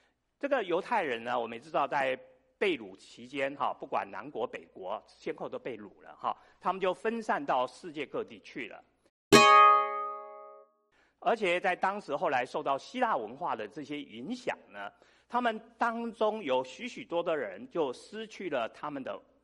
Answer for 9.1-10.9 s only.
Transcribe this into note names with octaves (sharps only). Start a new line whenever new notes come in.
G#4 C#5 D#5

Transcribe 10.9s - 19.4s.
而且在当时后来受到希腊文化的这些影响呢，他们当中有许许多多的人就失去了他们的